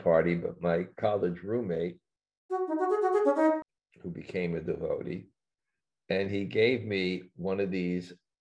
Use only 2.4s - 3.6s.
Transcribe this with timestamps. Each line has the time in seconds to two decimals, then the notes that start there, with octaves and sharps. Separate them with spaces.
2.50 F#4
2.68 D#4
2.79 F#4
2.90 G#4
3.02 F#4
3.13 G#4
3.25 C#4
3.36 D#4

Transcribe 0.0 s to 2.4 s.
party, but my college roommate,